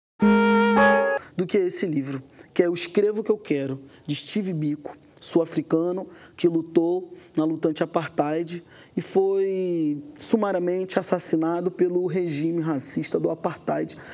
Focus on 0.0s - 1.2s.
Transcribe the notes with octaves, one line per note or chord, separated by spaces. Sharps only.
G#3 A#4
G#4 A4 C#5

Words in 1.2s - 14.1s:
do que esse livro que é o Escrevo que eu quero, de Steve Biko, sul-africano que lutou na luta anti-apartheid e foi sumariamente assassinado pelo regime racista do apartheid